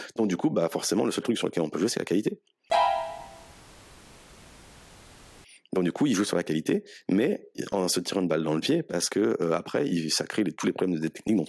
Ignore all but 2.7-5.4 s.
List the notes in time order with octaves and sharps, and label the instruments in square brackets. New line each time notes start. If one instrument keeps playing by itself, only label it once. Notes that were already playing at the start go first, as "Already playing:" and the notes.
[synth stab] E5 F5 G5 G#5 A#5 B5